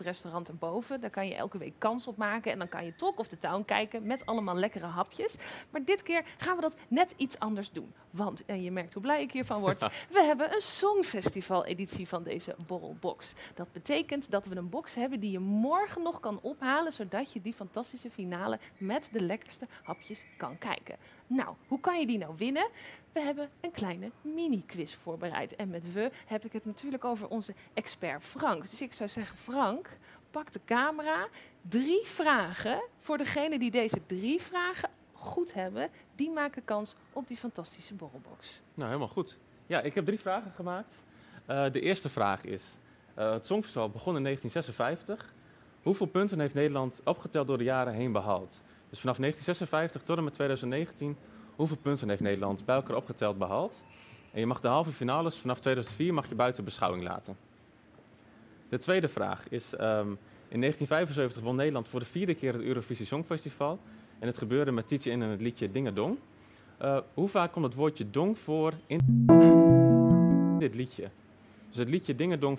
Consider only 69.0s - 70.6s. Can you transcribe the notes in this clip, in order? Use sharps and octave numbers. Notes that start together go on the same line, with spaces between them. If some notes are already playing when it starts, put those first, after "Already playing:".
Already playing: C3
A#3
E3 F3 E4
C#4
C3
A#3
F3
C#4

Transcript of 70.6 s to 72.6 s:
dit liedje? Dus het liedje Dingedong